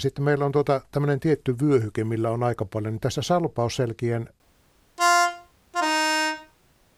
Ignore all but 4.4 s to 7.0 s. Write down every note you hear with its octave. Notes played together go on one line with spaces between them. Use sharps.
F4
F4
D#4